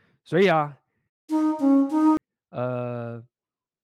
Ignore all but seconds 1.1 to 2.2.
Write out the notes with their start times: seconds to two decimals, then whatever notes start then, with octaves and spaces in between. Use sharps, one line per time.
1.30 D#4
1.60 C#4
1.90 D#4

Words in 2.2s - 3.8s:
呃，